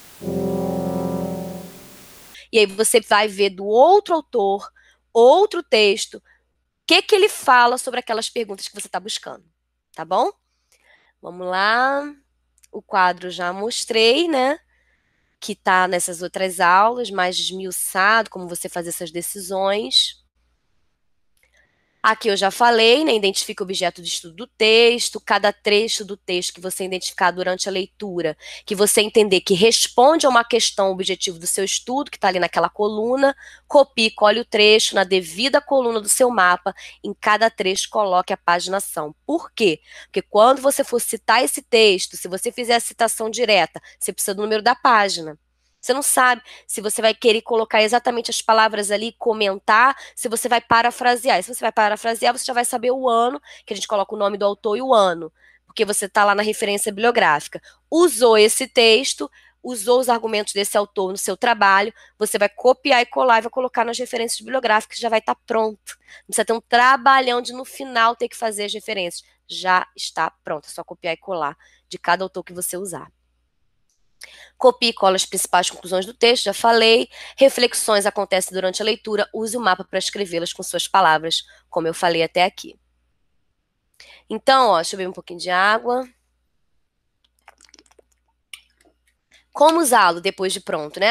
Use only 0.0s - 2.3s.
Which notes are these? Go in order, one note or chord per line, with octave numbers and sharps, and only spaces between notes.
F2 C3 F#3 G3